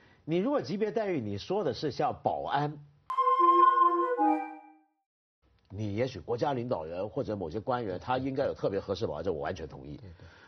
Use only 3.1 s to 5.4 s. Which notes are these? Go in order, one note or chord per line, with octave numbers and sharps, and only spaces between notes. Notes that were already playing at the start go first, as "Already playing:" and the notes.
Already playing: C6
B4
F4
B4
F4
B4
D#4 G#5
G5